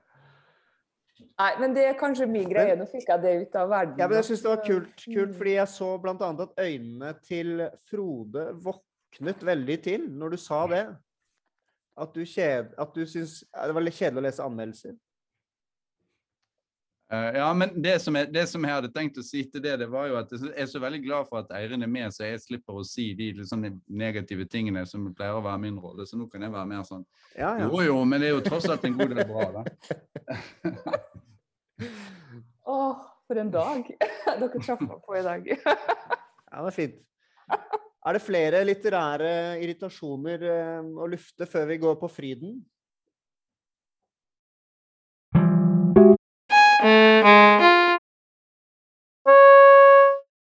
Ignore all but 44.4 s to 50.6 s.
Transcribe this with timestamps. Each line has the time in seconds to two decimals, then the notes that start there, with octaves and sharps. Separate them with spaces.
45.35 E3 F3 G3
45.96 G#3 F#4 G4 E5
46.51 G#5
46.82 A3
47.24 G#3
47.61 F4
49.28 C#5